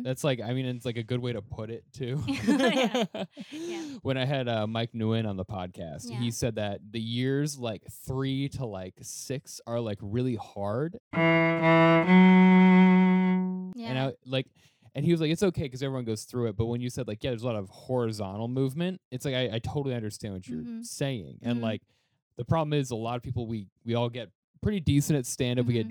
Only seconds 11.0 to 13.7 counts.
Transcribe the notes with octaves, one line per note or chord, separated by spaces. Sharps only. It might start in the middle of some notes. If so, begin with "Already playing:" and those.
E3
E3
F#3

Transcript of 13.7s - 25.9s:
And I like, and he was like, it's okay because everyone goes through it. But when you said like, yeah, there's a lot of horizontal movement, it's like, I, I totally understand what you're Mhm. saying. And Mhm. like, the problem is a lot of people, we, we all get pretty decent at stand up. We get Mhm.